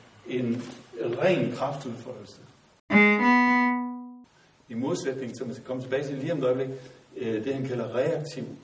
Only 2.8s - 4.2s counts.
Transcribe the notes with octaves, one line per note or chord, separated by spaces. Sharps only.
G#3
B3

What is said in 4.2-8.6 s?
I modsætning, som vi skal komme tilbage til lige om et øjeblik, øh, det han kalder reaktiv